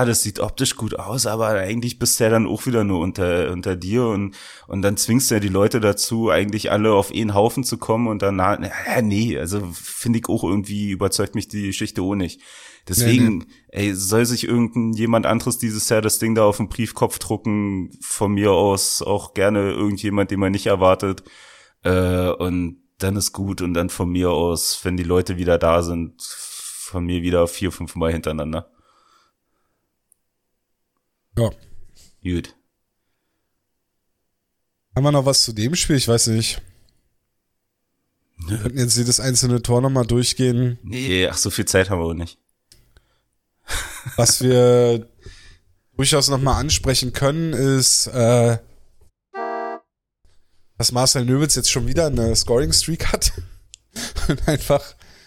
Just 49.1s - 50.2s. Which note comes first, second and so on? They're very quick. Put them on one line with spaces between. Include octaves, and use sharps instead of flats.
G4 A#3 E4